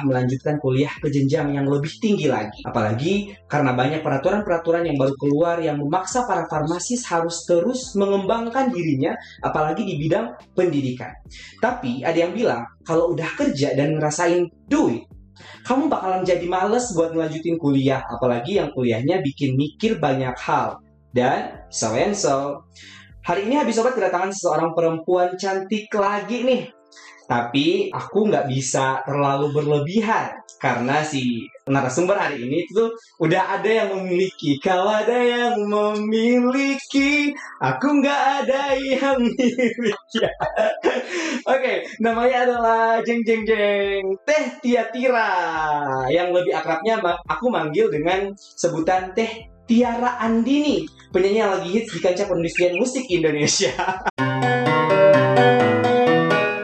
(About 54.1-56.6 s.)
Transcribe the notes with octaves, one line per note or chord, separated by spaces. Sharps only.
C3
B3
D#3
G3
C3
B3
A2
B3
E3
G#3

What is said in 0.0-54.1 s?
melanjutkan kuliah ke jenjang yang lebih tinggi lagi. Apalagi karena banyak peraturan-peraturan yang baru keluar yang memaksa para farmasis harus terus mengembangkan dirinya apalagi di bidang pendidikan. Tapi ada yang bilang kalau udah kerja dan ngerasain duit kamu bakalan jadi males buat ngelanjutin kuliah, apalagi yang kuliahnya bikin mikir banyak hal. Dan so and so. Hari ini habis sobat kedatangan seseorang perempuan cantik lagi nih. Tapi aku nggak bisa terlalu berlebihan karena si narasumber hari ini itu udah ada yang memiliki. Kalau ada yang memiliki, aku nggak ada yang miliki. Oke, okay, namanya adalah Jeng Jeng Jeng Teh Tia Tira yang lebih akrabnya aku manggil dengan sebutan Teh Tiara Andini, penyanyi yang lagi hits di kancah perindustrian musik Indonesia.